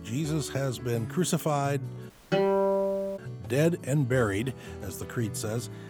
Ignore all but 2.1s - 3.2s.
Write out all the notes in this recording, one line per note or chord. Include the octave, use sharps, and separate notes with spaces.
G3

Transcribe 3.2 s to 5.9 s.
dead, and buried, as the Creed says.